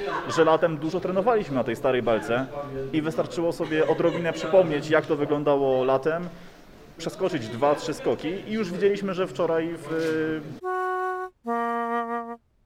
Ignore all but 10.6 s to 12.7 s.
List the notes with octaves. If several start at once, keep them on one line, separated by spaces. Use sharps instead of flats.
F#4
A#3